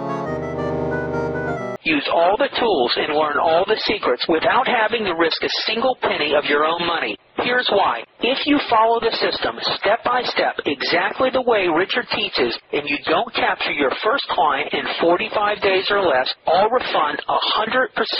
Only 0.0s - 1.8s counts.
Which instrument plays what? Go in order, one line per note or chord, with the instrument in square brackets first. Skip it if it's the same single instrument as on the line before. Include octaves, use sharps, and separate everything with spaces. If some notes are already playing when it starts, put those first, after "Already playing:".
Already playing: [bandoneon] C#3 F3 A3 C#4
C#5
E2 C3 D#3 D#5
E5
D5
B4
A#4
B4
F5
B2 G3 E5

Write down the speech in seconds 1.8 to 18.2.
Use all the tools and learn all the secrets without having to risk a single penny of your own money. Here's why. If you follow the system step by step exactly the way Richard teaches and you don't capture your first client in 45 days or less, I'll refund 100%